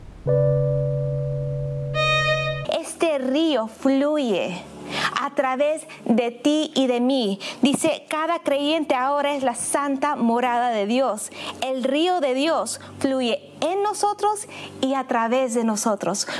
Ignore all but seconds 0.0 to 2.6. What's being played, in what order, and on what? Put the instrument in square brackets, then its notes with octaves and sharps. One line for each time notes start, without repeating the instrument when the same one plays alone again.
[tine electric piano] C#3 B4 D5
[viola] D#5